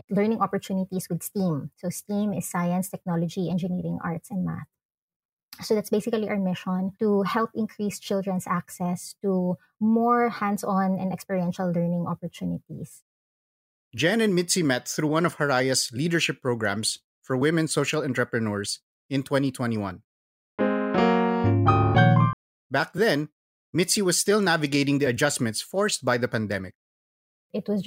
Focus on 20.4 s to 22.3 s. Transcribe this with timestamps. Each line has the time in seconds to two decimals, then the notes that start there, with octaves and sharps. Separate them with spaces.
20.59 G#3 C4
20.94 F#3 A#3
21.44 G#2 C#4 F4
21.66 D1 G5 D#6
21.95 A#2 D#3 F3 C#5 F#5 G6
22.16 C6 D6